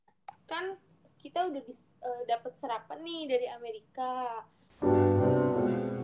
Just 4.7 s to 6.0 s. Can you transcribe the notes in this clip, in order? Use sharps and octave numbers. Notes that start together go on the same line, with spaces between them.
G2 G3 B3 D4 F#4
C3 G3 B3 D4 F#4
B2 G#3 C4 F4 A4